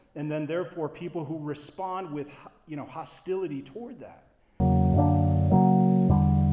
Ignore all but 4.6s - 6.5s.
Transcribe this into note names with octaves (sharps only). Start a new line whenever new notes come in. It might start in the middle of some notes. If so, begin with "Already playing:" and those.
Already playing: E2 C#3 F#3 A#3
F#2 D3 A#3 D4
C#3 F#3 A#3
E2 D3 G3